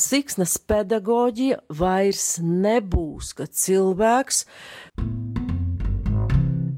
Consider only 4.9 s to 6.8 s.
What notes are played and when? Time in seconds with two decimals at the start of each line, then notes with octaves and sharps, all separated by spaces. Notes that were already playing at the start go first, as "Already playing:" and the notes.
4.98 A2 B3
5.36 B3
5.49 F2
5.80 G1 F#2
6.06 G#1
6.30 C3 E3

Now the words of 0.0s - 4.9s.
siksnas pedagoģija vairs nebūs, ka cilvēks